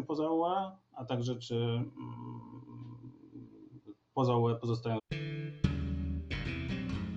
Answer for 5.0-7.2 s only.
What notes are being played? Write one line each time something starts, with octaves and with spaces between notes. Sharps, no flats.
D3 E3
D#2 C#3 F#3 G3
F#1 G2 A#2
E2 C3 E3
A#1 F#3 G3 C4
F2 G#2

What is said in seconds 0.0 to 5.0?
poza UE, a także czy mm, poza UE pozostają